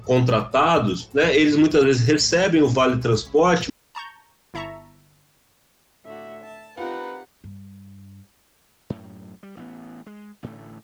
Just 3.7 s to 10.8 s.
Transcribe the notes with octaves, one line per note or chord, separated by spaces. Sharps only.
A5 A#5 C#6 G6
G1 E4 E5 A5 A#5 C#6
A2 D3 F#4 E5
A5
C4 D#4 F4 G4 A#4 B4 F#5
G2
F#2 A2
G3
A1 B3
G#3
A1 A2 D3 A3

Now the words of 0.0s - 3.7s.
contratados, né, eles muitas vezes recebem o vale transporte,